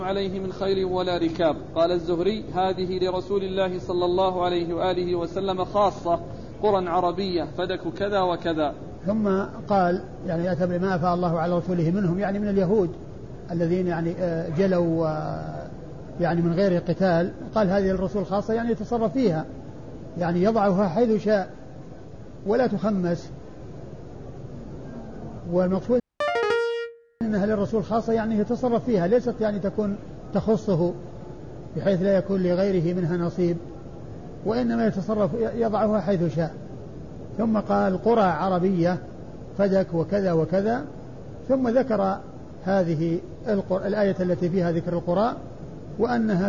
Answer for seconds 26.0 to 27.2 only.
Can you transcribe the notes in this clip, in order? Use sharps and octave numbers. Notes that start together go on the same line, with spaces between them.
D5
F5
A#4
G#4
A#4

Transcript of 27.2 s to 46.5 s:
إنها للرسول خاصة يعني يتصرف فيها ليست يعني تكون تخصه بحيث لا يكون لغيره منها نصيب وإنما يتصرف يضعها حيث شاء. ثم قال قرى عربية فدك وكذا وكذا ثم ذكر هذه الآية التي فيها ذكر القرى وأنها